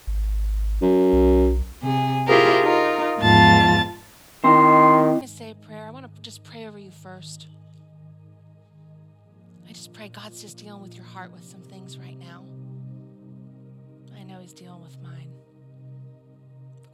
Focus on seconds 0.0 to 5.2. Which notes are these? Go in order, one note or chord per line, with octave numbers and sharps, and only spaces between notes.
G#1
F#2
B1
C3 G#4
E4 F4 G4 G#4 A#4 C5
D#4 F4 A#4
E2 G#2 F3 F4 A5 A6
D#3 C4 E4 D#5 C6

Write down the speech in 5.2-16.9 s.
to say a prayer. I want to just pray over you first. I just pray God's just dealing with your heart with some things right now. I know He's dealing with mine. But